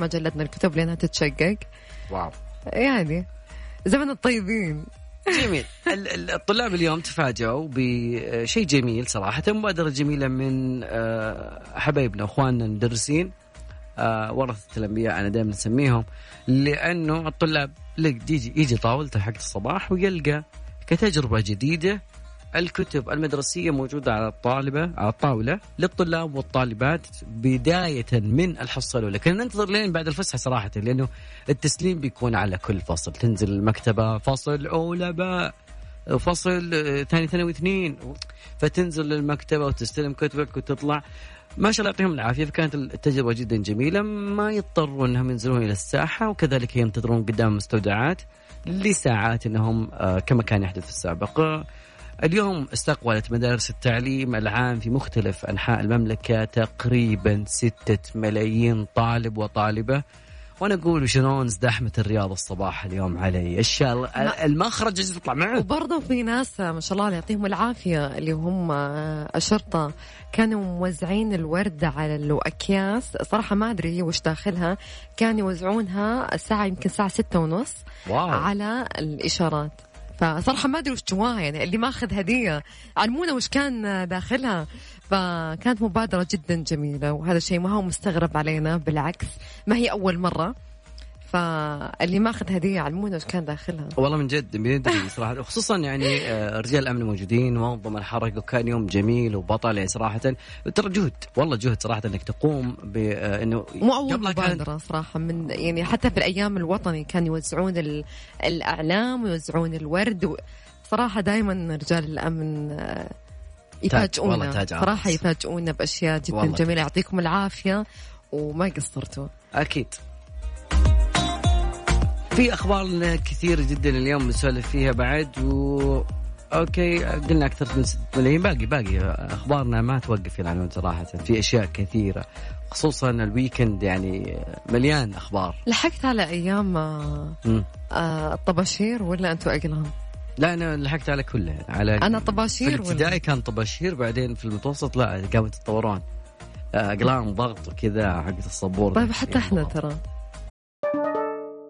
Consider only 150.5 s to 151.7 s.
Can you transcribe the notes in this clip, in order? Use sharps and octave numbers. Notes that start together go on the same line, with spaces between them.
D5
D4
D#5
A4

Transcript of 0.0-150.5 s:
ما جلدنا الكتب لأنها تتشقق. واو. يعني زمن الطيبين. جميل. الطلاب اليوم تفاجئوا بشيء جميل صراحة مبادرة جميلة من آه، حبايبنا إخواننا المدرسين. ورثة الأنبياء أنا دائما نسميهم لأنه الطلاب يجي يجي طاولته حق الصباح ويلقى كتجربة جديدة. الكتب المدرسية موجودة على الطالبة على الطاولة للطلاب والطالبات بداية من الحصة الأولى. كنا ننتظر لين بعد الفسحة صراحة لأنه التسليم بيكون على كل فصل. تنزل المكتبة فصل أولى باء فصل ثاني ثانوي اثنين. فتنزل للمكتبة وتستلم كتبك وتطلع. ما شاء الله يعطيهم العافية. فكانت التجربة جدا جميلة ما يضطروا أنهم ينزلون إلى الساحة وكذلك ينتظرون قدام المستودعات لساعات أنهم آه، كما كان يحدث في السابق. اليوم استقبلت مدارس التعليم العام في مختلف أنحاء المملكة تقريبا ستة ملايين طالب وطالبة. وأنا أقول شلون ازدحمت الرياض الصباح اليوم علي. الشال المخرج تطلع معه؟ وبرضه في ناس ما شاء الله يعطيهم العافية اللي هم الشرطه كانوا موزعين الورد على الأكياس. صراحة ما أدري هي وش داخلها. كانوا يوزعونها الساعة يمكن الساعة ستة ونص واو. على الإشارات. فصراحة ما أدري وش جواها يعني اللي ماخذ هدية علمونا وش كان داخلها. فكانت مبادرة جدا جميلة وهذا الشيء ما هو مستغرب علينا بالعكس ما هي أول مرة؟ فاللي ماخذ هديه علمونا إيش كان داخلها؟ والله من جد بندري صراحة. خصوصا يعني آه، رجال الأمن موجودين منظم الحركة وكان يوم جميل وبطل يعني صراحة. ترى جهد والله جهد صراحة إنك تقوم بانه آه، مو أول مبادرة صراحة من يعني حتى في الأيام الوطني كانوا يوزعون الأعلام ويوزعون الورد صراحة دائما رجال الأمن آه، يفاجئونا. صراحة يفاجئونا بأشياء جدا جميلة. يعطيكم العافية وما قصرتوا. أكيد. في أخبار كثيرة جدا اليوم نسولف فيها بعد و okay قلنا أكثر من 6 ملايين باقي باقي. أخبارنا ما توقف العنود صراحة. في أشياء كثيرة. خصوصا ال weekend يعني مليان أخبار. لحقت على أيام آه الطباشير ولا أنتم اقلام؟ لا أنا لحقت على كله. على أنا طباشير في الابتدائي كان طباشير بعدين في المتوسط لا قاموا يتطورون أقلام ضغط وكذا حقت السبورة. طيب حتى إحنا ترى.